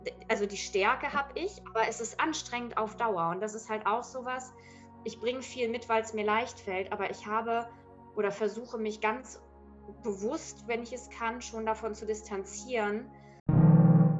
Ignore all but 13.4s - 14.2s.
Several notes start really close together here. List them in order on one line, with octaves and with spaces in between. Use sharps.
D#3 B2 F3